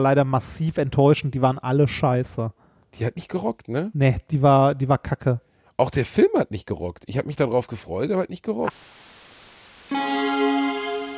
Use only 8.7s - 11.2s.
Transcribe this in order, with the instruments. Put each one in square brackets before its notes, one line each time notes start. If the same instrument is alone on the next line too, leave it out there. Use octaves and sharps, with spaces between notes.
[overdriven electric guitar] C#4 G#5 [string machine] G#4 F5 C6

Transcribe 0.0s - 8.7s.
leider massiv enttäuschend. Die waren alle scheiße. Die hat nicht gerockt, ne? Nee, die war, die war kacke. Auch der Film hat nicht gerockt. Ich habe mich darauf gefreut, aber hat nicht gerockt.